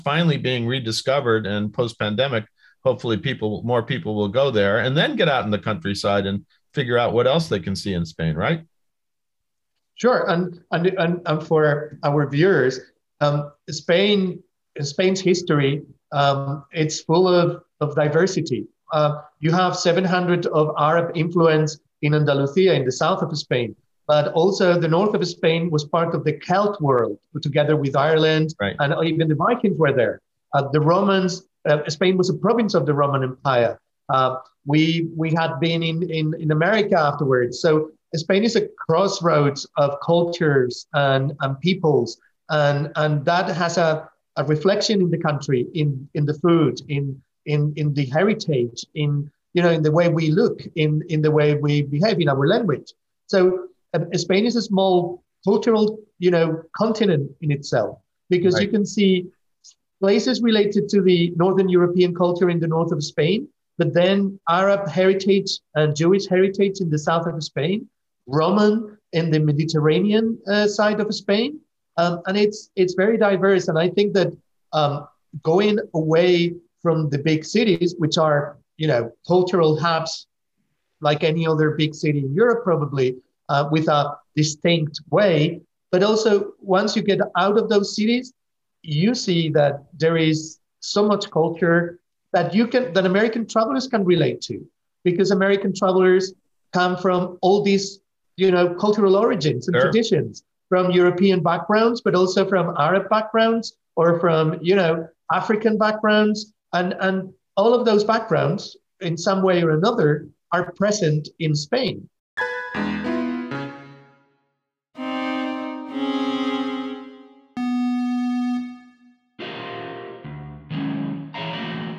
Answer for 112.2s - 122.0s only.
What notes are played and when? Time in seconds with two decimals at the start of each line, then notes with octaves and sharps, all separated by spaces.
112.37 B4 A5 B5 G#6 A6
112.74 E2 G#3 D4
113.04 B3 E4 F4
113.51 C#3 C#4
114.97 C4 D#4 D5
115.89 C4 C#4 G#4
117.57 B3
119.40 F4 G4 A#4 C5 D#5 F5
120.24 D2
120.70 D#3 F#3 G#3 C#4
121.34 E3 G#4 C#5 E5 F5 A#5
121.53 E3 A3 A#3 F#4 D5